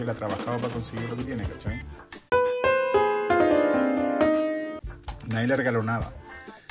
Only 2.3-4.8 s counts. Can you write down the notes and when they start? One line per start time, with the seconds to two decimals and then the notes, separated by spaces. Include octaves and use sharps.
2.32 B4
2.64 C5
2.94 G#4
3.30 F4
3.40 D#4
3.51 D4
3.74 C4
3.97 D4
4.21 D#4